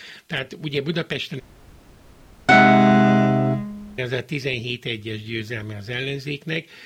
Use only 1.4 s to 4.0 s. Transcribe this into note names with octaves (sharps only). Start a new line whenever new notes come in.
C3 G#3 D#4 E5 F#5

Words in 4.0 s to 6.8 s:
ez a 17 egyes győzelme az ellenzéknek.